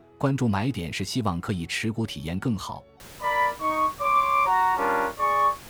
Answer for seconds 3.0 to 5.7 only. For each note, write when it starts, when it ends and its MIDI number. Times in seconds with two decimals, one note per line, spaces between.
3.22 3.49 70
3.22 3.49 74
3.22 3.49 83
3.61 3.86 63
3.61 3.86 85
4.01 4.44 73
4.01 4.44 84
4.01 4.44 86
4.46 4.73 66
4.46 4.73 82
4.77 5.07 55
4.77 5.07 61
4.77 5.07 62
4.77 5.07 65
4.77 5.07 70
5.19 5.50 68
5.19 5.50 74
5.19 5.50 85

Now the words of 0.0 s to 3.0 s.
关注买点是希望可以持股体验更好。